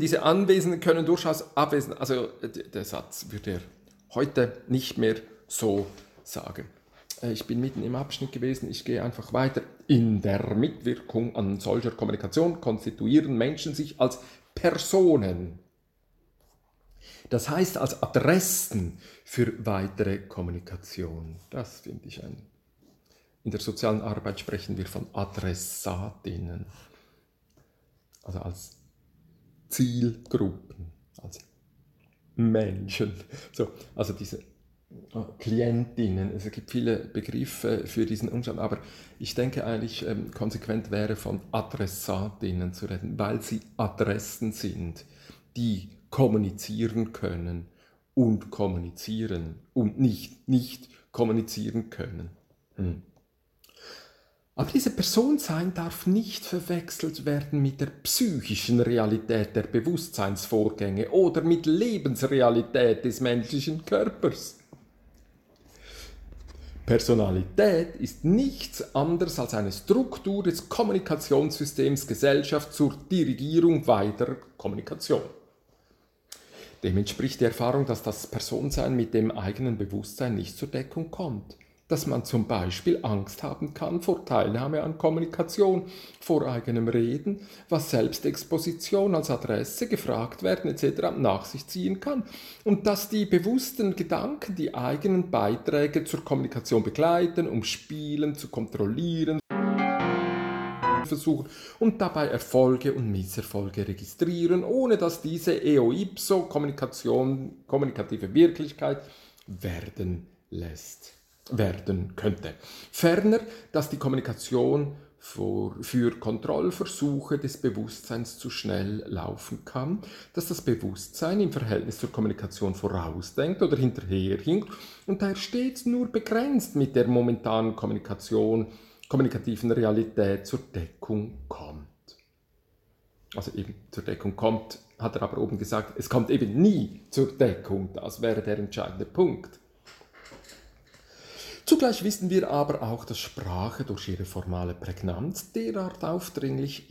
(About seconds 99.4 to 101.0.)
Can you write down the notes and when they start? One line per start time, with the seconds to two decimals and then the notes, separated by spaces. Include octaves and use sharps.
99.50 C#3 G3 A#3
99.78 C#4 F#5 G5 D6 C7
99.99 C2 F3 A#4
100.82 A#1 F2 B2 B4 B5